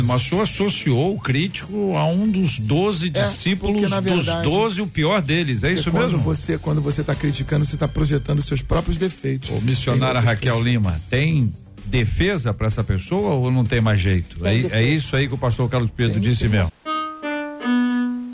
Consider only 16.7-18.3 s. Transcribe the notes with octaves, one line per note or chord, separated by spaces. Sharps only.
D#4
D4
B3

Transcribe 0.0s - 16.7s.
amor, mas o senhor associou o crítico a um dos doze É, discípulos porque, na dos verdade, doze, o pior deles, é isso quando mesmo? Você, quando você está criticando, você está projetando os seus próprios defeitos. Ô, missionária Tem outras Raquel pessoas. Lima, tem defesa para essa pessoa ou não tem mais jeito? É, é isso aí que o pastor Carlos Pedro Tem- disse tem mesmo.